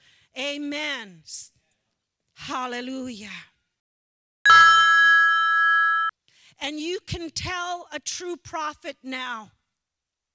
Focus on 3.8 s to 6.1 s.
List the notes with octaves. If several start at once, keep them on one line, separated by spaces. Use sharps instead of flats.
E6 G#6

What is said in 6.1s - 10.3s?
And you can tell a true prophet now